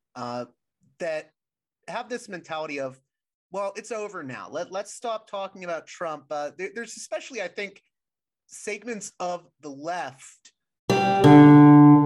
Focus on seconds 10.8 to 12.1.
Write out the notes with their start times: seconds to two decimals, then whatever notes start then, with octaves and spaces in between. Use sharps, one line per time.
10.90 G3
11.24 D3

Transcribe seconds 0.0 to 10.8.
uh, that have this mentality of, well, it's over now. Let, let's stop talking about Trump. Uh, there, there's especially, I think, segments of the left